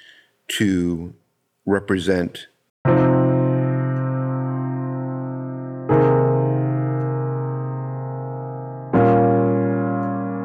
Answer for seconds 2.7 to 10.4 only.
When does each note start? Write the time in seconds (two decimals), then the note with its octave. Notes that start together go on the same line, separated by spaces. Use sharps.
2.85 C3 F3 C4 D#4
5.89 C3 D#3 A#3 D#4 G#4
8.93 A#2 G3 A#3 C#4 F4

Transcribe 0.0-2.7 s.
to represent